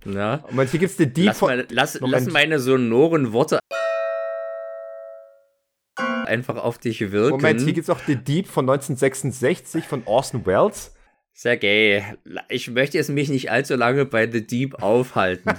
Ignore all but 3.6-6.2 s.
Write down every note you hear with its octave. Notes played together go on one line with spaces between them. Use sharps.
C#5 E5 E6 F6 A#6
A#3 B3 C5 G5 C#6 F#6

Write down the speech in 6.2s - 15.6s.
einfach auf dich wirken. Moment, hier gibt's auch den Deep von 1966 von Orson Welles. Sergej, ich möchte jetzt mich nicht allzu lange bei The Deep aufhalten,